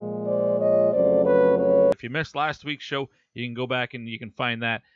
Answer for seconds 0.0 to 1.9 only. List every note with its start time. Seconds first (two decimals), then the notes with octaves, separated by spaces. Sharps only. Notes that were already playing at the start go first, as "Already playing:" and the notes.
Already playing: A#2 F3 G#3
0.25 C5 D5
0.58 C#5 D#5
0.91 F2 C#3 F#3 A3 C5 D5
1.24 B4 C#5
1.57 B4 C#5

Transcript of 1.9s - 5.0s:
If you missed last week's show, you can go back and you can find that